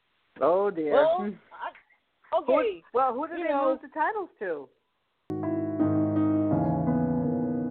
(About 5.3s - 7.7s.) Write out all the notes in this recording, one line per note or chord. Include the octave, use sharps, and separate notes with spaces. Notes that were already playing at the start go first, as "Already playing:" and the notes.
Already playing: G#2 D#3 F#4
E4
G#2 D#3 D#4
D#4
D#2 C#3 E3 C#4
B3
D#2 C#3 E3 A#3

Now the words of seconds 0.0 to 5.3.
Oh dear. Well, I, Who- okay. well, who did you they know- lose the titles to?